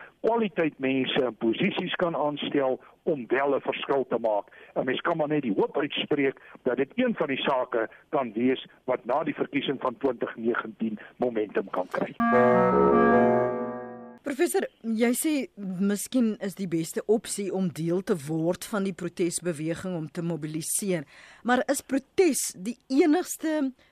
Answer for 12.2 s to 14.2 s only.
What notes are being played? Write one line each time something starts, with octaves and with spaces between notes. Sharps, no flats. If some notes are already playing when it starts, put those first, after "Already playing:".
Already playing: A#3
B2
F#3
C#2
A#3
B2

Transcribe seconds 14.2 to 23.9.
Professor, jy sê miskien is die beste opsie om deel te word van die protesbeweging om te mobiliseer. Maar is protes die enigste